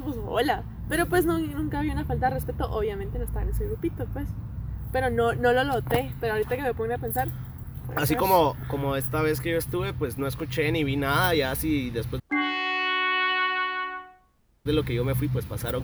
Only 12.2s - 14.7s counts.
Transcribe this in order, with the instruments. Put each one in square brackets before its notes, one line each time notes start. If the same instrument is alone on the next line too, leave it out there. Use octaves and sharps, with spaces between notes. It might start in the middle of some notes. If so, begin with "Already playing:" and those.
[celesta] D4 C7 [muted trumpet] F#4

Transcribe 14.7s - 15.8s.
de lo que yo me fui, pues pasaron